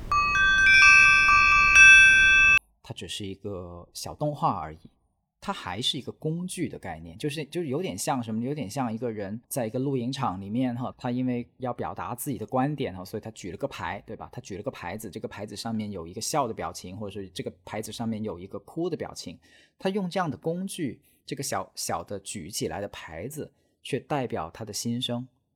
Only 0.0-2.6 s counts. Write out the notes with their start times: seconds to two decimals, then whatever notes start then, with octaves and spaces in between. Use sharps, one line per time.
0.12 D6
0.35 G6
0.58 G6
0.66 D7
0.74 D#7
0.82 D6 E7
1.05 D6
1.28 D6
1.52 D6
1.75 G6 E7